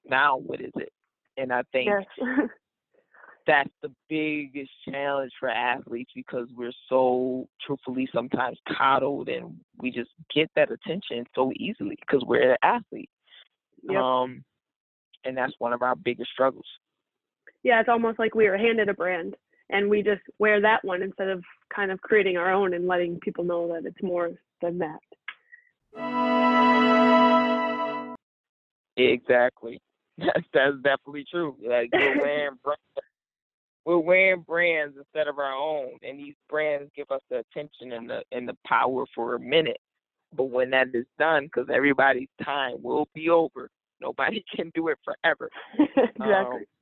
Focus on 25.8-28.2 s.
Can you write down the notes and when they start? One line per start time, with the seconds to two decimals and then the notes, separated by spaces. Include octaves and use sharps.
25.97 D3 B3 E5 B5